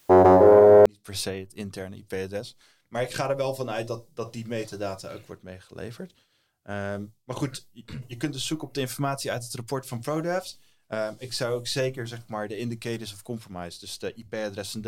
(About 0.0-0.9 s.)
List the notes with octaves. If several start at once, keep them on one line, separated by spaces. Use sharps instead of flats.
F#2
F#2
G#2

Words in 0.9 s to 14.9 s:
niet per se het interne IP-adres. Maar ik ga er wel vanuit dat, dat die metadata ook wordt meegeleverd. Um, maar goed, je, je, kunt dus zoeken op de informatie uit het rapport van ProDevs. Um, ik zou ook zeker zeg maar de indicators of compromise, dus de IP-adressen, de